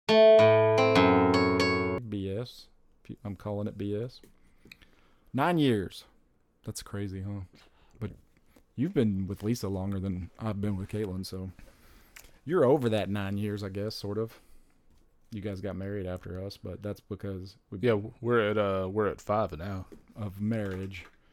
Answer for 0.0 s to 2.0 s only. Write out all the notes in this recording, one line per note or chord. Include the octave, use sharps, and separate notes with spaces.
A3
A2
C4
F#2
C#5
C#5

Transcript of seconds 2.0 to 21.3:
BS. I'm calling it BS. Nine years. That's crazy, huh? But you've been with Lisa longer than I've been with Caitlin, so you're over that nine years, I guess, sort of. You guys got married after us, but that's because we Yeah, we're at uh we're at five now. of marriage.